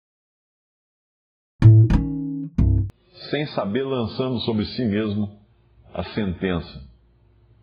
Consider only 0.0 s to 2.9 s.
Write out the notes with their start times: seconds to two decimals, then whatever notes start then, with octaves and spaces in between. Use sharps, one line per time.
1.62 A2
1.90 D#3 C#4
2.58 C2 G2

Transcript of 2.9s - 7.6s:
sem saber lançando sobre si mesmo a sentença.